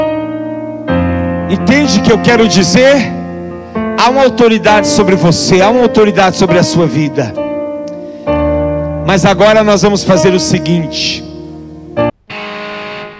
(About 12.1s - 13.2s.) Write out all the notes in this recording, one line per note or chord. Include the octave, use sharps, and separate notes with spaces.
D#3 F#3 G#3